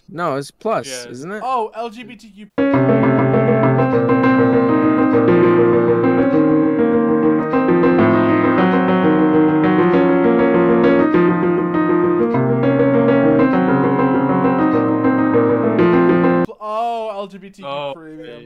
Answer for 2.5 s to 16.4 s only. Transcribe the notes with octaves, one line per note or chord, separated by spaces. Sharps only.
C#4
C3
A3
C3
C3
A3
A3
C3
C4
A#2
C4
C4
A#2
A#2
D#4
D#4
C4
A#2
F3
F3
A#2
A#2
A#2
C4
C#4
D#3
D#3
D#3
A#3
A#3
D#3
D#3
D#4
C4
F3
C4
A2
D#4
D#4
C4
F#3
C4
F#3
D#3
D#3
D#3
D#3
F#3
F3
C#4
C#4
A#3
C#4
F3
A#3
C#4
D#4
F3
F3
F3
F3
D#4
F3
F3
A#3
C3
A#3
C#4
C#4
A#3
C#4
D#3
C4
F#3
C#3
C#3
C4
C#3
F#3
C4
D#4
A#2
D#4
C4
D#4
A#2
A#2
A3
F3
C4
F3
C4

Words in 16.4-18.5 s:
Pl- oh, LGBTQ Oh, premium.